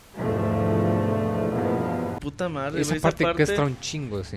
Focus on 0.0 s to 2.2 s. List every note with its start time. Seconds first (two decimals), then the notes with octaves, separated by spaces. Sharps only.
0.16 E2 G#2 B2 D3 F3 A3
1.51 E2 G2 B2 F3 A#3 B3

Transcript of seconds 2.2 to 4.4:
Puta madre, Esa güey, parte, que está un chingo, sí.